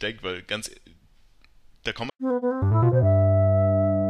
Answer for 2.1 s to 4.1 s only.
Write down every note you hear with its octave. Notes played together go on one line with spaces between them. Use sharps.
C4
B3
B3
C4
G2 D4
A2 E4
B2 F4
B2 C5
G2 E5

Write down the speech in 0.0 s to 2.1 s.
denkt, weil ganz, da kommen